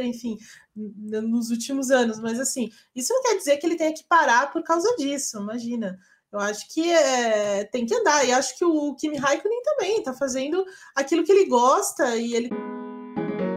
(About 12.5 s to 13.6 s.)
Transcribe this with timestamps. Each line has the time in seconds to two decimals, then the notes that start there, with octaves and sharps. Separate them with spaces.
12.51 G#3 B3
13.16 E3 G#3
13.28 E3 G#3
13.39 F#3 A#3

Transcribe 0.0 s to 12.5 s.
enfim, nos últimos anos, mas assim, isso não quer dizer que ele tenha que parar por causa disso, imagina. Eu acho que é, tem que andar. E acho que o Kimi Raikkonen também está fazendo aquilo que ele gosta e ele